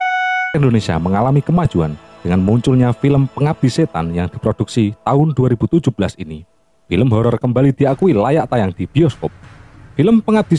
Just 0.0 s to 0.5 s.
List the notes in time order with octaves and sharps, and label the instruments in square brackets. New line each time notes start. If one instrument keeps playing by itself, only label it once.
[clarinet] F#5